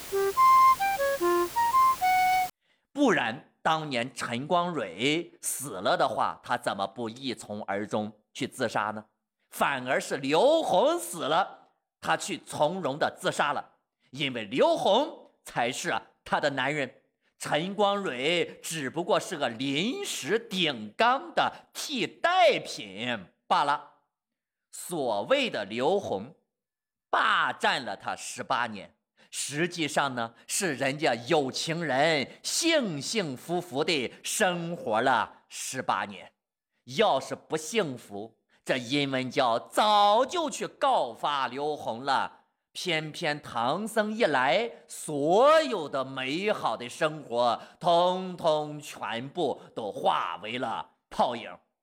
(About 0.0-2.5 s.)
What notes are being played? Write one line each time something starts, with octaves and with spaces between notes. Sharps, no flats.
G4
C6
G5
C#5
F4
A#5
C6
F#5